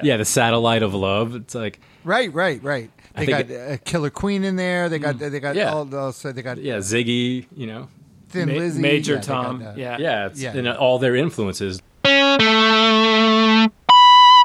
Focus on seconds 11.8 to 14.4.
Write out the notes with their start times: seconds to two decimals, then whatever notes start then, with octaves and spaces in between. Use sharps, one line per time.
12.05 C#4
12.40 A3
13.90 B5